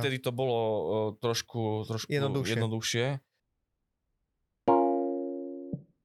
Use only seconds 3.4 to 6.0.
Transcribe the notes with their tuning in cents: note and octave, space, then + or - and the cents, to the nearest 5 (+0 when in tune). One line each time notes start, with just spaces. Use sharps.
C#4 -10 F4 +0 A#4 +0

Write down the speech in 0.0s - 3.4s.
vtedy to bolo uh, trošku, trošku Jednoduchšie. jednoduchšie.